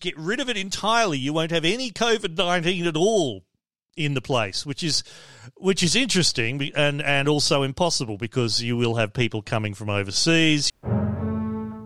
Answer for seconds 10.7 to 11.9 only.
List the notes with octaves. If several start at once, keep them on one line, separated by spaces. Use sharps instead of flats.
A1 F#2 A#2 C#3 G#3
A3